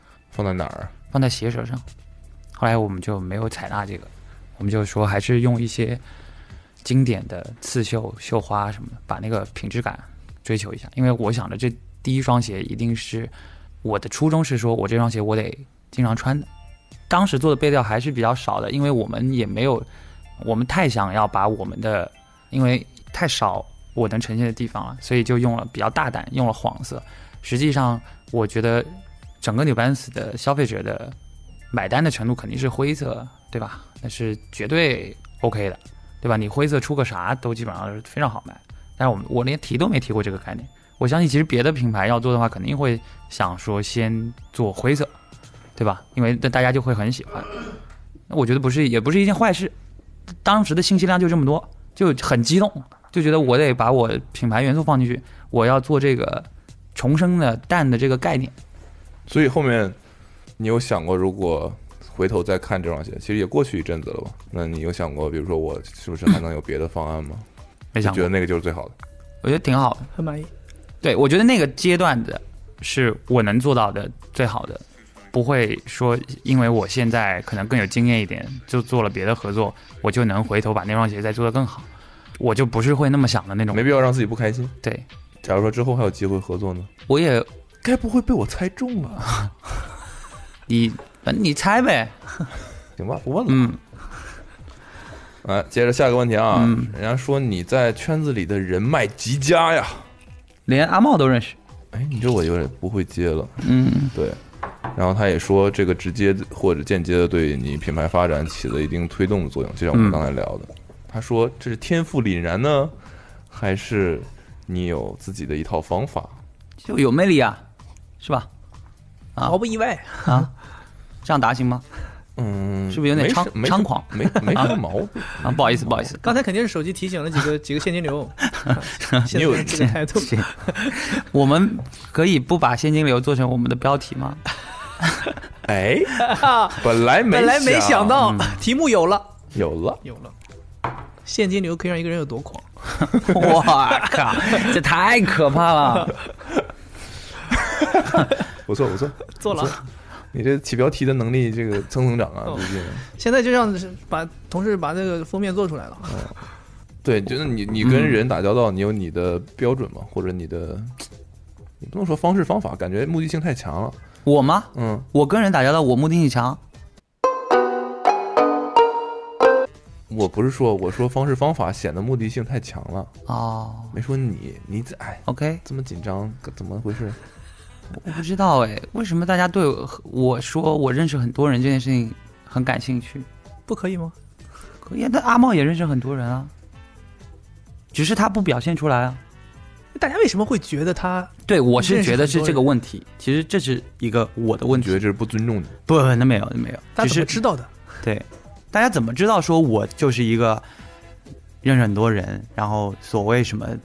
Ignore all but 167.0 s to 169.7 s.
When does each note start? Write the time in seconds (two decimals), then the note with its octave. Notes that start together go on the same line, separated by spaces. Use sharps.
167.24 C5
167.51 B3 F#4 G4
168.05 G3 F#5 G#5
168.37 D3 B3 D#5
168.76 A#4 A#5
169.40 C4 A#4 C5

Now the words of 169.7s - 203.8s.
我不是说我说方式方法显得目的性太强了，哦。没说你，你这哎 OK，这么紧张，怎么回事？我不知道哎，为什么大家对我我说我认识很多人这件事情很感兴趣？不可以吗？可以啊，但阿茂也认识很多人啊，只是他不表现出来啊。大家为什么会觉得他对，我是觉得是这个问题。其实这是一个我的问题你觉得。这是不尊重你？不不，那没有，那没有，他是么知道的？对，大家怎么知道说我就是一个认识很多人，然后所谓什么